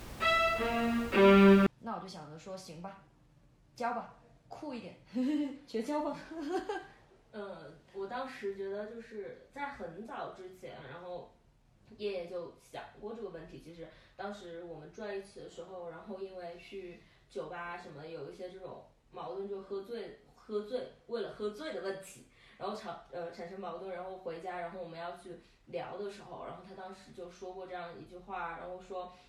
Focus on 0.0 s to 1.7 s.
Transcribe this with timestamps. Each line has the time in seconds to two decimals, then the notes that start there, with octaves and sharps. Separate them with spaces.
0.20 E5
0.58 A#3
1.13 G3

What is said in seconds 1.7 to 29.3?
那我就想着说，行吧，交吧，酷一点，绝交吧。嗯，我当时觉得就是在很早之前，然后爷爷就想过这个问题。其实当时我们住在一起的时候，然后因为去酒吧什么，有一些这种。矛盾就喝醉，喝醉为了喝醉的问题，然后产呃产生矛盾，然后回家，然后我们要去聊的时候，然后他当时就说过这样一句话，然后说，